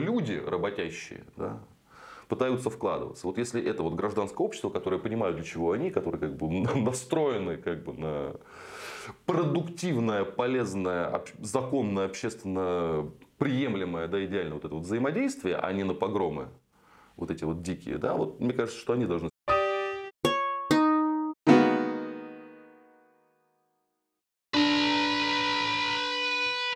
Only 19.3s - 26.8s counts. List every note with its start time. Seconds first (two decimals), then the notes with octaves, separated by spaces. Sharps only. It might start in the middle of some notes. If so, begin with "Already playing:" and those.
19.48 G4 D5 D#6
20.25 C#5
20.71 D#4
21.47 D#3 G#3 A#3 B3 F#4
24.54 D4 B4 A#5